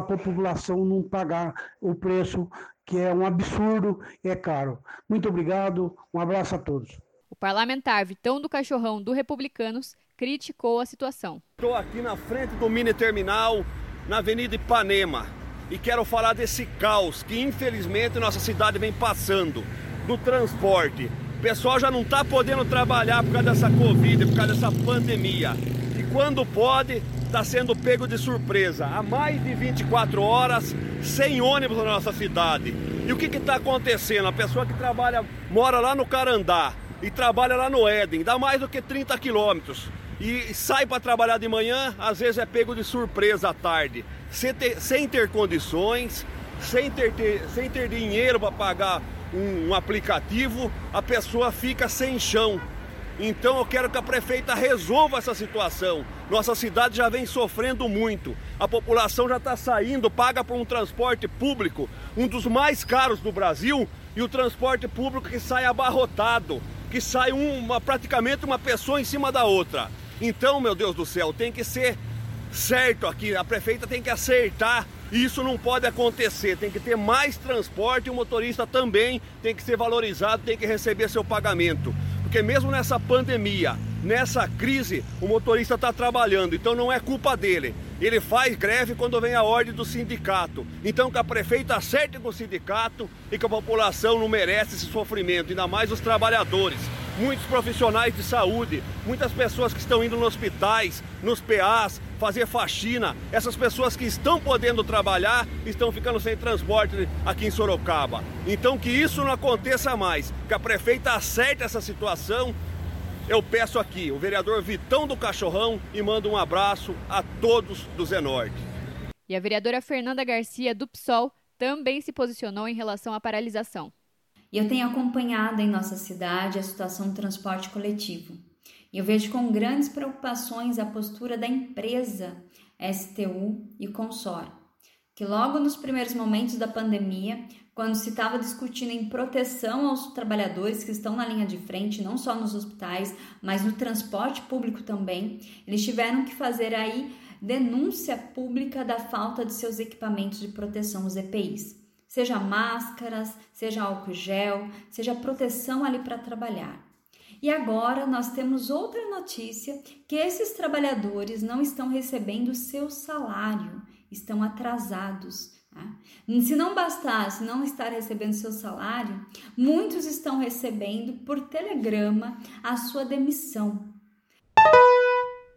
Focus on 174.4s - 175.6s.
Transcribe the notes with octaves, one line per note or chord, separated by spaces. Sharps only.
A5
D#5
B4